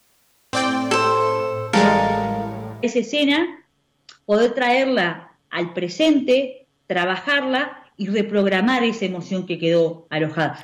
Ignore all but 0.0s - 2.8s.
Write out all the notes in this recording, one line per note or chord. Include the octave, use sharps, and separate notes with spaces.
A2 C4 D5 G5
A4 C5
A1 A2 G3 G#3 A4 A#4 F5